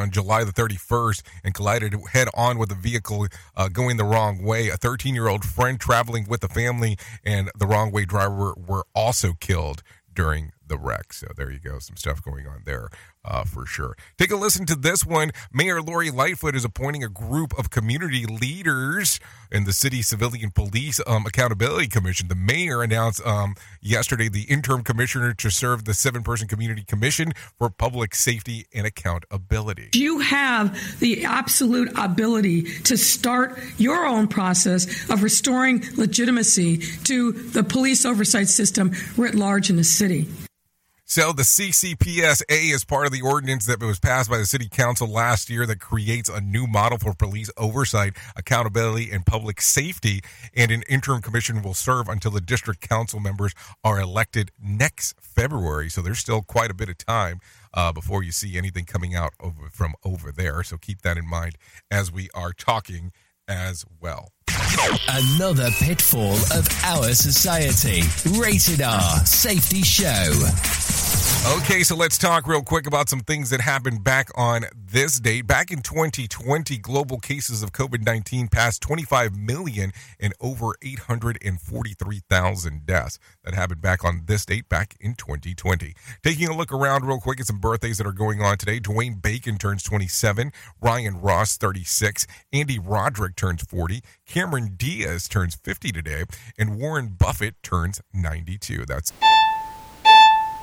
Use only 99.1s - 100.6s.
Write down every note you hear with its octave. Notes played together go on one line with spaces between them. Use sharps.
A5
A5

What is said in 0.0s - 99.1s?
on July the 31st and collided head on with a vehicle uh, going the wrong way. A 13 year old friend traveling with the family and the wrong way driver were also killed during the wreck. So there you go. Some stuff going on there uh, for sure. Take a listen to this one. Mayor Lori Lightfoot is appointing a group of community leaders in the city civilian police um, accountability commission. The mayor announced um, yesterday the interim commissioner to serve the seven person community commission for public safety and accountability. You have the absolute ability to start your own process of restoring legitimacy to the police oversight system writ large in the city. So the CCPSA is part of the ordinance that was passed by the city council last year that creates a new model for police oversight, accountability, and public safety. And an interim commission will serve until the district council members are elected next February. So there's still quite a bit of time uh, before you see anything coming out over, from over there. So keep that in mind as we are talking as well. Another pitfall of our society. Rated R Safety Show. Okay, so let's talk real quick about some things that happened back on this date. Back in 2020, global cases of COVID 19 passed 25 million and over 843,000 deaths. That happened back on this date, back in 2020. Taking a look around real quick at some birthdays that are going on today. Dwayne Bacon turns 27, Ryan Ross 36, Andy Roddick turns 40, Cameron Diaz turns 50 today, and Warren Buffett turns 92. That's